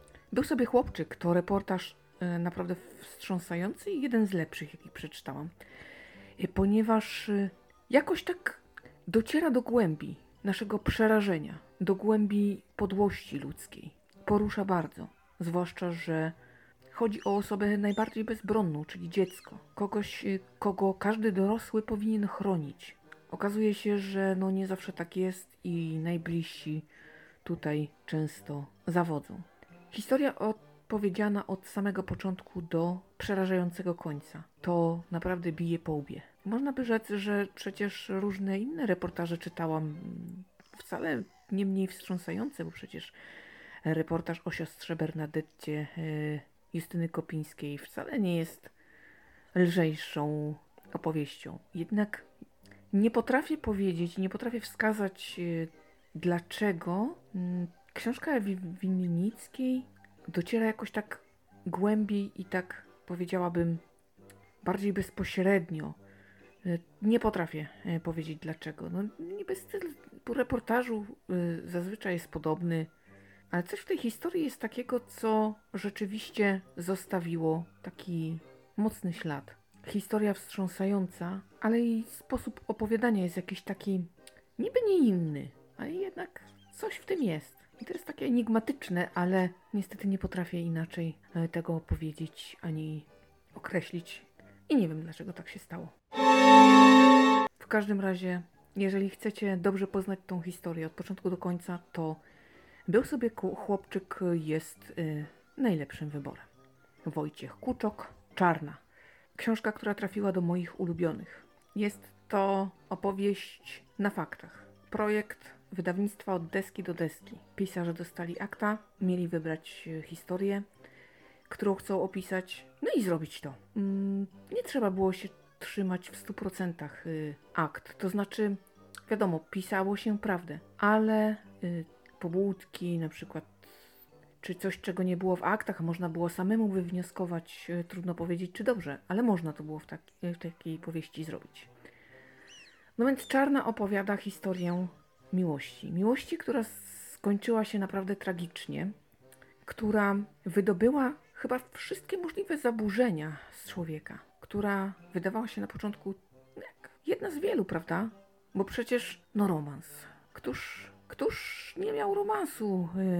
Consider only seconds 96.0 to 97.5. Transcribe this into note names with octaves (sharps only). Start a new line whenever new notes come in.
G#3 C4 A4 C#5 A5 A#6